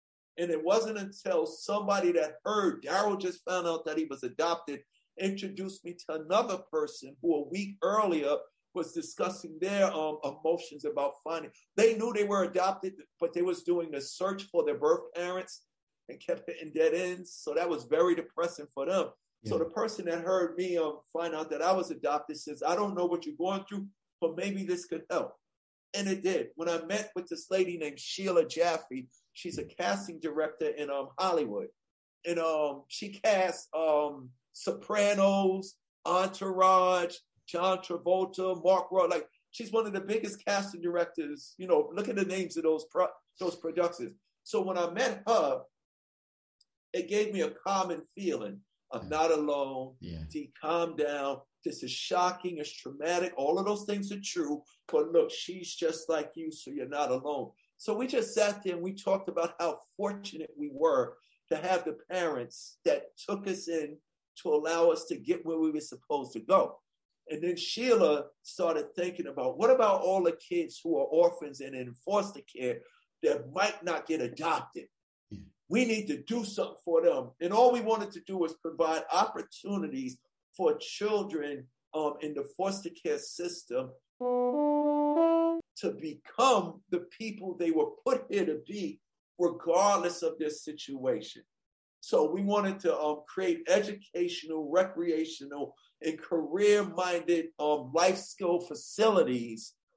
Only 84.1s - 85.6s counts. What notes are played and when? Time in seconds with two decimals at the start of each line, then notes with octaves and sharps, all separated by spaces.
84.21 B3
84.53 D4
84.84 D4
85.15 E4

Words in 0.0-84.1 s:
And it wasn't until somebody that heard Daryl just found out that he was adopted introduced me to another person who a week earlier was discussing their um, emotions about finding. They knew they were adopted, but they was doing a search for their birth parents and kept hitting dead ends. So that was very depressing for them. Yeah. So the person that heard me um, find out that I was adopted says, I don't know what you're going through, but maybe this could help. And it did. When I met with this lady named Sheila Jaffe, she's a casting director in um, Hollywood. And um, she cast um, Sopranos, Entourage, John Travolta, Mark Roy. Like she's one of the biggest casting directors. You know, look at the names of those pro- those productions. So when I met her, it gave me a common feeling. I'm not alone. Yeah. To calm down. This is shocking. It's traumatic. All of those things are true. But look, she's just like you, so you're not alone. So we just sat there and we talked about how fortunate we were to have the parents that took us in to allow us to get where we were supposed to go. And then Sheila started thinking about what about all the kids who are orphans and in foster care that might not get adopted? We need to do something for them. And all we wanted to do was provide opportunities for children um, in the foster care system